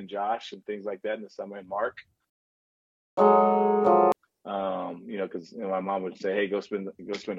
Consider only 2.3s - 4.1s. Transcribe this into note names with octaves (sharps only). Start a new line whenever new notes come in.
F#3 G#3 A4 A#5
F3 F#3 A#4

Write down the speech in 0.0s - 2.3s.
and Josh and things like that in the summer, and Mark.